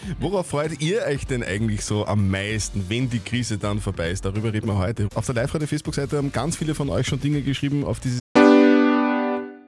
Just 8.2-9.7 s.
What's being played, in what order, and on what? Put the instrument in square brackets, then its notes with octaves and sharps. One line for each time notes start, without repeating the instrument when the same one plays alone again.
[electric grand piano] B3 D4 G4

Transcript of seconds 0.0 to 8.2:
Worauf freut ihr euch denn eigentlich so am meisten, wenn die Krise dann vorbei ist? Darüber reden wir heute. Auf der Live-Radio Facebook-Seite haben ganz viele von euch schon Dinge geschrieben, auf die sie